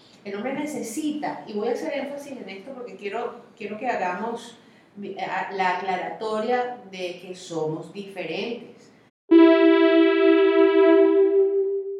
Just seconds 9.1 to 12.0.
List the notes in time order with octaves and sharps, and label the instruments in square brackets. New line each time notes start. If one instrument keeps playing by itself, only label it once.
[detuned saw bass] E4 [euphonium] G4